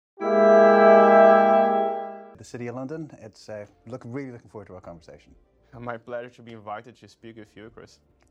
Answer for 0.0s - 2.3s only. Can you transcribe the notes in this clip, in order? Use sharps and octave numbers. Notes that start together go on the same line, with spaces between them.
G#3 A#3 E4 G4 E5